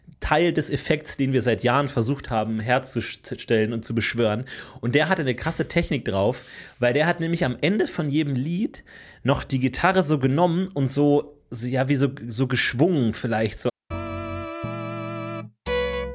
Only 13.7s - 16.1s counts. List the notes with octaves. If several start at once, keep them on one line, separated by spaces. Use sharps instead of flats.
F1 F#2 A#3 E4 D5
A#2 E3 G#3
C2 F3 A3 B4 C#5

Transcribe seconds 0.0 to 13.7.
Teil des Effekts, den wir seit Jahren versucht haben, herzustellen und zu beschwören. Und der hatte eine krasse Technik drauf, weil der hat nämlich am Ende von jedem Lied noch die Gitarre so genommen und so so, ja, wie so, so geschwungen vielleicht, so